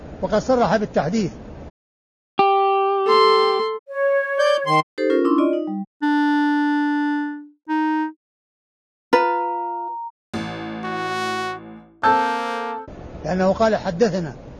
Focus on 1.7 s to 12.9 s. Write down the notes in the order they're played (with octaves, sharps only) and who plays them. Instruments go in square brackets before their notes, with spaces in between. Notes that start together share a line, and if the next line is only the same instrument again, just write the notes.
[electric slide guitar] G4
[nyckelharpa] A4 C6
[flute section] C#5
[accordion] D5 G6
D#3 C6
[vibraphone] D#4 G4 A4 C5
C#4 F4 A#4
C#4 D4 E4 C6 C#6
F4 D5 D#5
D#4
G3
[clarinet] D4
D#4
[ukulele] F4 B4 [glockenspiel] A#5
[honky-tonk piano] A1
[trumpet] F#4
[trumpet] A#3 [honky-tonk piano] C4 A4 [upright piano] A5 E6 G6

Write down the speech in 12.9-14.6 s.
لأنه قال حدثنا.